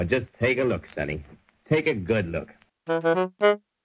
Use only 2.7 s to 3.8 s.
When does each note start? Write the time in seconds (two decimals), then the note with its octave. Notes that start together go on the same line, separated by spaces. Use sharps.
2.89 E3
3.04 E3
3.15 F#3
3.42 G#3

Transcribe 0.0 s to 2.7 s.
just take a look, Sonny. Take a good look.